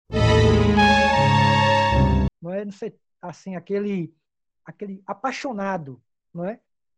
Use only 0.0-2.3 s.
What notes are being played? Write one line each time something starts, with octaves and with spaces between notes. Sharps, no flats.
A1 D#2 A2 A4 D#5 B5
G#3
C#5 G#5 A5
G#2 C#3 A#5
C#2 G2 C3